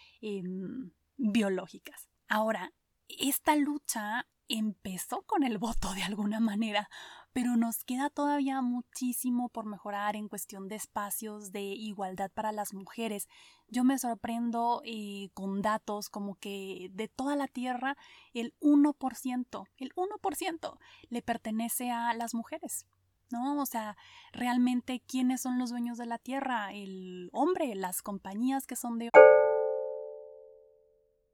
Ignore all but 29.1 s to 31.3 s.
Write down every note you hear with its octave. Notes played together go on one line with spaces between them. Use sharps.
A4 C5 D5 G5 A5